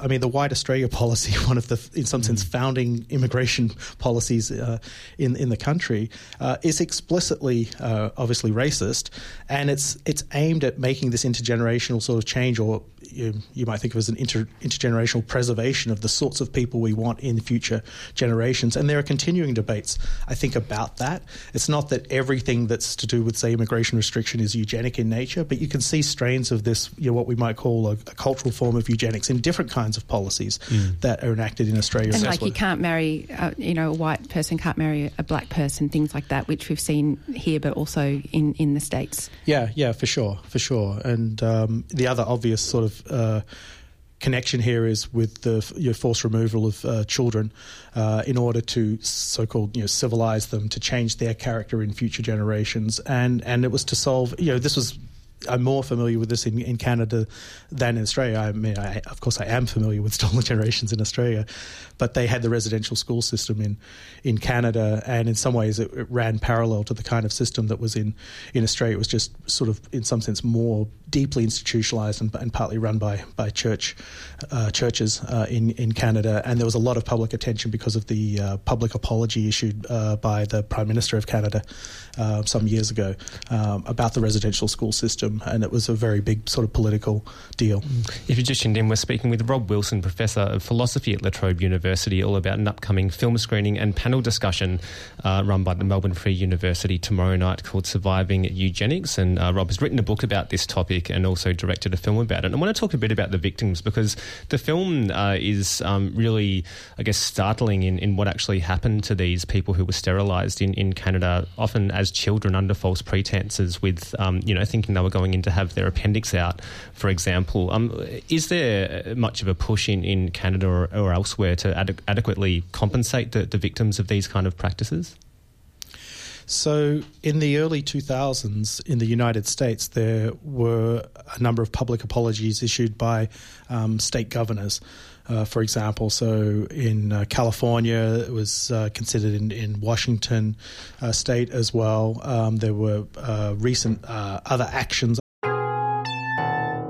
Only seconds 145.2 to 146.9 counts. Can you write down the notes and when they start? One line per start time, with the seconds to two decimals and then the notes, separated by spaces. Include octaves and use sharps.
145.43 B2 C4 G#4 F6
146.05 A5
146.37 D#1 F#5